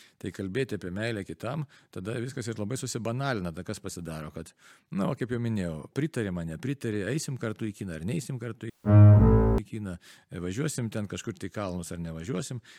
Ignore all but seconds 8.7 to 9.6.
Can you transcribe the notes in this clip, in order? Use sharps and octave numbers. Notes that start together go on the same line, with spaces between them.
G#2
A1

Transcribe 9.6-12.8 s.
į kiną, važiuosim ten kažkur tai kalnus ar nevažiuosim,